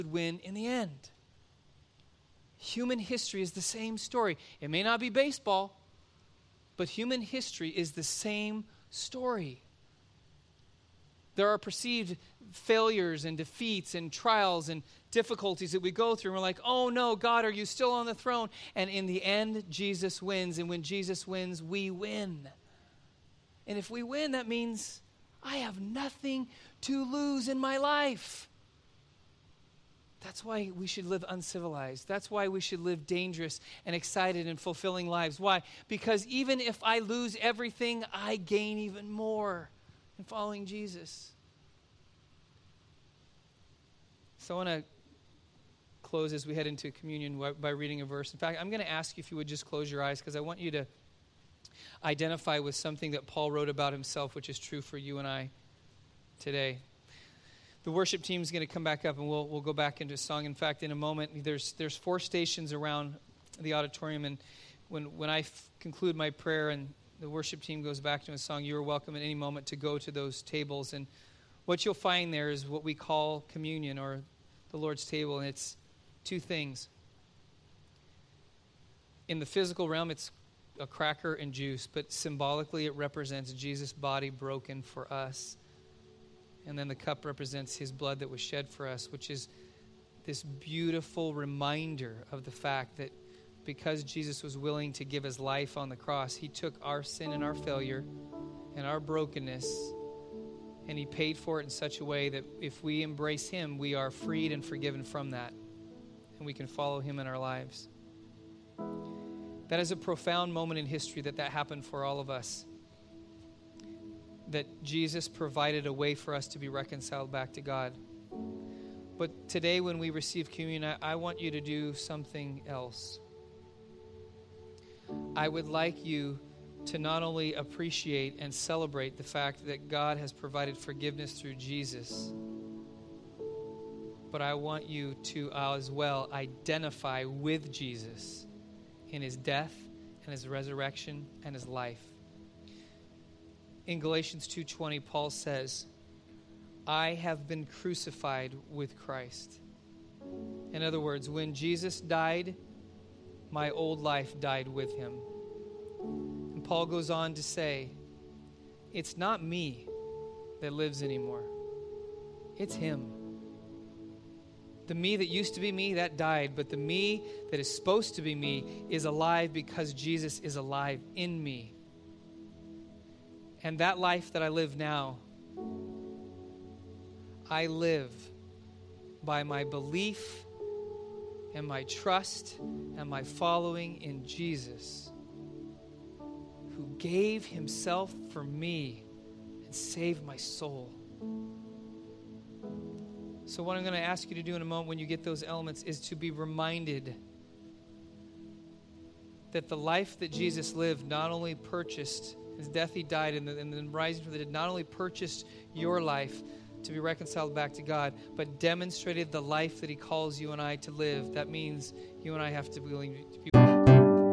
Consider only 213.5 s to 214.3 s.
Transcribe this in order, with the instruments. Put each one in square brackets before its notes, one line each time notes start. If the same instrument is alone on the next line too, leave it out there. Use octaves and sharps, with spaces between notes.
[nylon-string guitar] B2 [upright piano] G3 D4 G4
[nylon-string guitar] C3 [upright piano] G3 D4 G4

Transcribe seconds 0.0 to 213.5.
would win in the end. Human history is the same story. It may not be baseball, but human history is the same story. There are perceived failures and defeats and trials and difficulties that we go through. And we're like, oh no, God, are you still on the throne? And in the end, Jesus wins. And when Jesus wins, we win. And if we win, that means I have nothing to lose in my life. That's why we should live uncivilized. That's why we should live dangerous and excited and fulfilling lives. Why? Because even if I lose everything, I gain even more in following Jesus. So I want to close as we head into communion by reading a verse. In fact, I'm going to ask you if you would just close your eyes because I want you to identify with something that Paul wrote about himself, which is true for you and I today. The worship team is going to come back up and we'll, we'll go back into song. In fact, in a moment, there's, there's four stations around the auditorium. And when, when I f- conclude my prayer and the worship team goes back to a song, you are welcome at any moment to go to those tables. And what you'll find there is what we call communion or the Lord's table. And it's two things. In the physical realm, it's a cracker and juice, but symbolically it represents Jesus' body broken for us. And then the cup represents his blood that was shed for us, which is this beautiful reminder of the fact that because Jesus was willing to give his life on the cross, he took our sin and our failure and our brokenness and he paid for it in such a way that if we embrace him, we are freed and forgiven from that. And we can follow him in our lives. That is a profound moment in history that that happened for all of us. That Jesus provided a way for us to be reconciled back to God. But today, when we receive communion, I, I want you to do something else. I would like you to not only appreciate and celebrate the fact that God has provided forgiveness through Jesus, but I want you to as well identify with Jesus in his death and his resurrection and his life. In Galatians 2:20 Paul says, "I have been crucified with Christ." In other words, when Jesus died, my old life died with him. And Paul goes on to say, It's not me that lives anymore, it's him. The me that used to be me, that died, but the me that is supposed to be me is alive because Jesus is alive in me. And that life that I live now, I live by my belief and my trust and my following in Jesus, who gave himself for me and saved my soul. So, what I'm going to ask you to do in a moment when you get those elements is to be reminded that the life that Jesus lived not only purchased, his death he died, and then, and rising from the dead, not only purchased your life, to be reconciled back to God, but demonstrated the life that He calls you and I to live. That means you and I have to be willing to, be